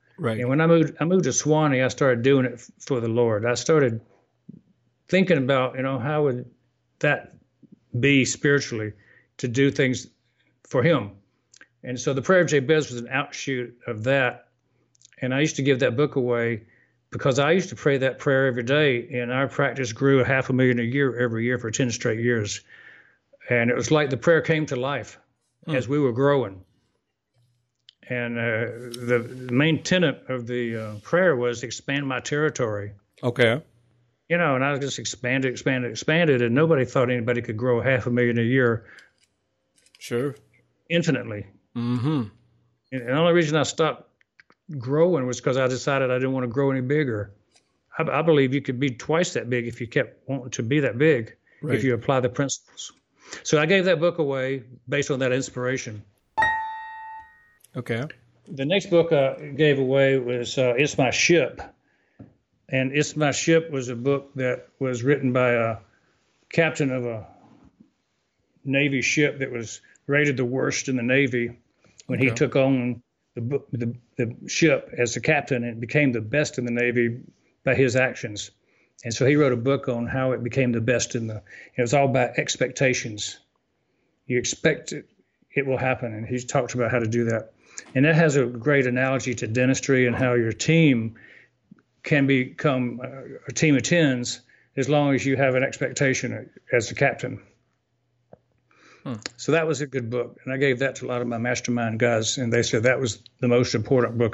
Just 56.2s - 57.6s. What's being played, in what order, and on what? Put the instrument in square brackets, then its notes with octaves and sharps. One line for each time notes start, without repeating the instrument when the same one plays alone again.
[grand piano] A5 A#6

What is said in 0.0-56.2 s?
Right. And when I moved, I moved to Suwanee. I started doing it for the Lord. I started thinking about, you know, how would that be spiritually to do things for Him. And so the prayer of Jabez was an outshoot of that. And I used to give that book away because I used to pray that prayer every day, and our practice grew a half a million a year every year for ten straight years. And it was like the prayer came to life as we were growing. And uh, the main tenet of the uh, prayer was expand my territory. Okay. You know, and I just expanded, expanded, expanded, and nobody thought anybody could grow half a million a year Sure. infinitely. Mm-hmm. And the only reason I stopped growing was because I decided I didn't want to grow any bigger. I, I believe you could be twice that big if you kept wanting to be that big Right. if you apply the principles. So I gave that book away based on that inspiration.